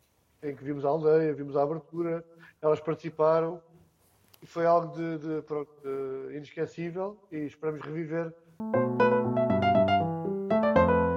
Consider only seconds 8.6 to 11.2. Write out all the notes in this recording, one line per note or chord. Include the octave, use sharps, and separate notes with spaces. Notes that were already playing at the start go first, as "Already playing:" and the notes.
Already playing: A3
B2 C5
A3 B4
B4
B2
E5
G2 E5
F5
G2 E5
F5
E3
G3
A3 E5
D5
F2 C5
B4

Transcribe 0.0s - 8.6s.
em que vimos a aldeia, vimos a abertura, elas participaram e foi algo de, de, de inesquecível e esperamos reviver